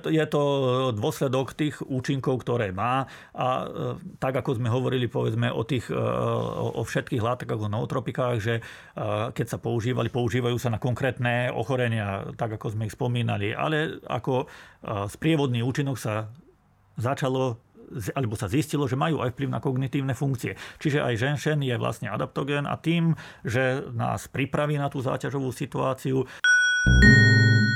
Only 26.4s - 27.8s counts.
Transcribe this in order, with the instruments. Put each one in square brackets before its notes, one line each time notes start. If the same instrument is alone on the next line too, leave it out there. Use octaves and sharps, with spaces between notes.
[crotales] F#6
[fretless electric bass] B1
[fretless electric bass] A2 C3 G#3 [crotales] A#6